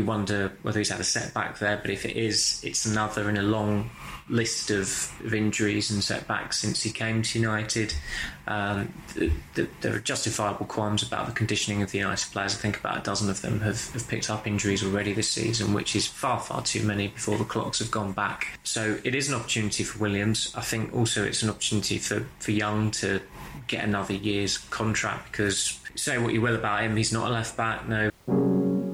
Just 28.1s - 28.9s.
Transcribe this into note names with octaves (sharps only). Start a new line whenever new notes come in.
C3 F#3 G3 A#3 C#4 G#4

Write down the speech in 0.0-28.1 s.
you wonder whether he's had a setback there. But if it is, it's another in a long list of, of injuries and setbacks since he came to United. Um, the, the, there are justifiable qualms about the conditioning of the United players. I think about a dozen of them have, have picked up injuries already this season, which is far, far too many before the clocks have gone back. So it is an opportunity for Williams. I think also it's an opportunity for, for Young to get another year's contract because say what you will about him, he's not a left back, no,